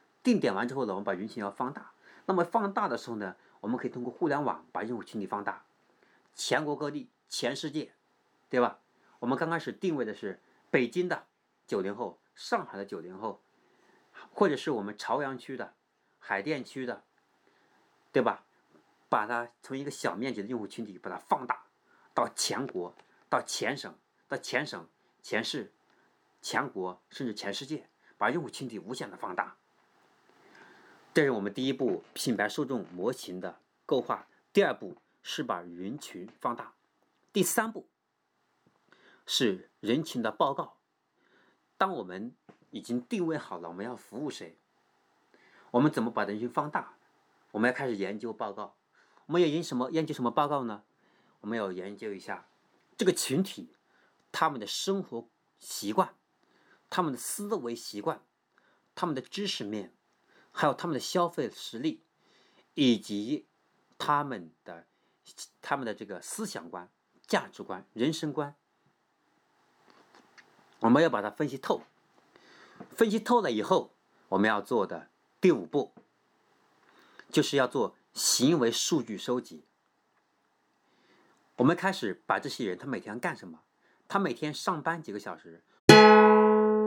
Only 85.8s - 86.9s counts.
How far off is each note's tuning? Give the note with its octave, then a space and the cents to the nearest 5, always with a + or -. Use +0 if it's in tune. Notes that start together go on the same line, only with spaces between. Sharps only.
A3 -45 B4 +0 G#5 +25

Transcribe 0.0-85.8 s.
定点完之后呢，我们把人群要放大。那么放大的时候呢，我们可以通过互联网把用户群体放大，全国各地、全世界，对吧？我们刚开始定位的是北京的九零后、上海的九零后，或者是我们朝阳区的、海淀区的，对吧？把它从一个小面积的用户群体把它放大到全国、到全省、到全省、全市、全国，甚至全世界，把用户群体无限的放大。这是我们第一步品牌受众模型的构画。第二步是把人群放大。第三步。是人群的报告。当我们已经定位好了，我们要服务谁？我们怎么把人群放大？我们要开始研究报告。我们要研什么？研究什么报告呢？我们要研究一下这个群体他们的生活习惯、他们的思维习惯、他们的知识面，还有他们的消费实力，以及他们的他们的这个思想观、价值观、人生观。我们要把它分析透，分析透了以后，我们要做的第五步，就是要做行为数据收集。我们开始把这些人他每天干什么？他每天上班几个小时，